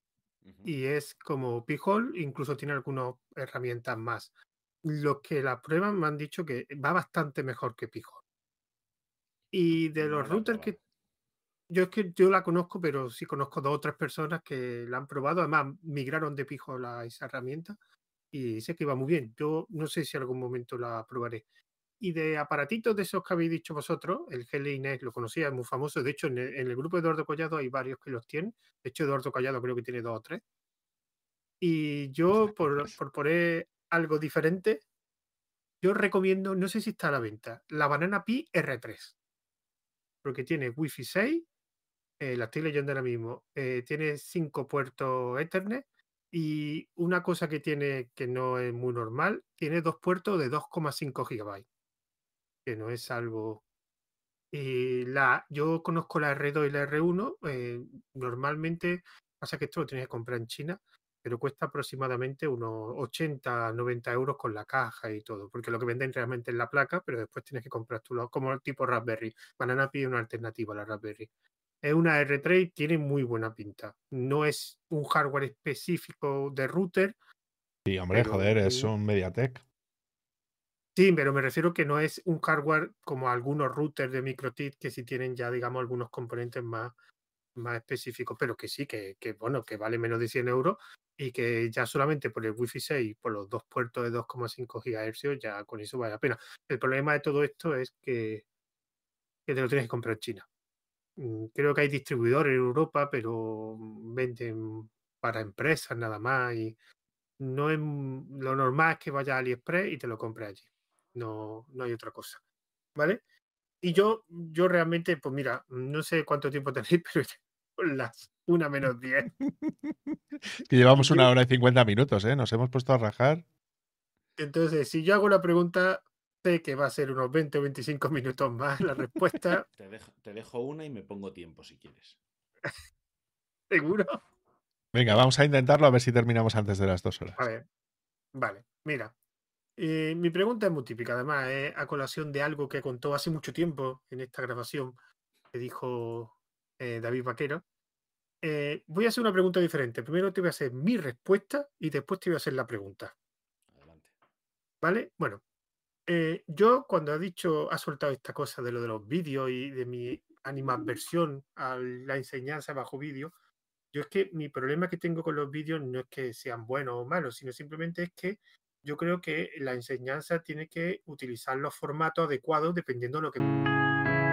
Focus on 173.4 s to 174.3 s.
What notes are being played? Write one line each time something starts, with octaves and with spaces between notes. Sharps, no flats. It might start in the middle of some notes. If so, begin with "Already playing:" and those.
Already playing: A2 C#3
G#4
C#3 E3 E4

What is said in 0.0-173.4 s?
y es como Pijol, incluso tiene algunas herramientas más. Los que la prueban me han dicho que va bastante mejor que Pijol. Y de los routers que yo es que yo la conozco, pero sí conozco dos o tres personas que la han probado. Además, migraron de pijo a esa herramienta y sé que va muy bien. Yo no sé si algún momento la probaré. Y de aparatitos de esos que habéis dicho vosotros, el GLINET lo conocía, es muy famoso. De hecho, en el, grupo de Eduardo Collado hay varios que los tienen. De hecho, Eduardo Collado creo que tiene dos o tres. Y yo, por, por poner algo diferente, yo recomiendo, no sé si está a la venta, la Banana Pi R3. Porque tiene Wi-Fi 6 eh, la estoy leyendo ahora mismo, eh, tiene cinco puertos Ethernet y una cosa que tiene que no es muy normal, tiene dos puertos de 2,5 GB, que no es algo... Y la, yo conozco la R2 y la R1, eh, normalmente pasa que esto lo tienes que comprar en China, pero cuesta aproximadamente unos 80, 90 euros con la caja y todo, porque lo que venden realmente es la placa, pero después tienes que comprar tú como el tipo Raspberry. Banana pide una alternativa a la Raspberry es una R3 tiene muy buena pinta. No es un hardware específico de router. Sí, hombre, joder, es un MediaTek. Sí, pero me refiero que no es un hardware como algunos routers de MikroTik que sí tienen ya, digamos, algunos componentes más, más específicos, pero que sí, que, que, bueno, que vale menos de 100 euros y que ya solamente por el Wi-Fi 6, por los dos puertos de 2,5 GHz, ya con eso vale la pena. El problema de todo esto es que, te lo tienes que comprar en China. Mm, creo que hay distribuidores en Europa, pero venden para empresas nada más y no es lo normal es que vaya a AliExpress y te lo compre allí. No, no hay otra cosa. ¿Vale? Y yo, yo realmente, pues mira, no sé cuánto tiempo tenéis, pero las una menos diez. y llevamos una hora y cincuenta minutos, ¿eh? Nos hemos puesto a rajar. Entonces, si yo hago la pregunta, sé que va a ser unos 20 o 25 minutos más la respuesta. te, dejo, una y me pongo tiempo si quieres. ¿Seguro? Venga, vamos a intentarlo a ver si terminamos antes de las dos horas. A ver, vale, mira. Eh, mi pregunta es muy típica, además, es a colación de algo que contó hace mucho tiempo en esta grabación que dijo eh, David Vaquero. Eh, voy a hacer una pregunta diferente. Primero te voy a hacer mi respuesta y después te voy a hacer la pregunta. Adelante. ¿Vale? Bueno, yo cuando ha dicho, ha soltado esta cosa de lo de los vídeos y de mi animadversión a la enseñanza bajo vídeo, yo es que mi problema que tengo con los vídeos no es que sean buenos o malos, sino simplemente es que yo creo que la enseñanza tiene que utilizar los formatos adecuados dependiendo de lo que